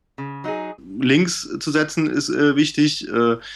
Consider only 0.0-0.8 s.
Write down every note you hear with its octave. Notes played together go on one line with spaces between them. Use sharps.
C#3
F#3 D#4 G#4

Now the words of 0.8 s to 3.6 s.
Links zu setzen ist äh, wichtig, äh,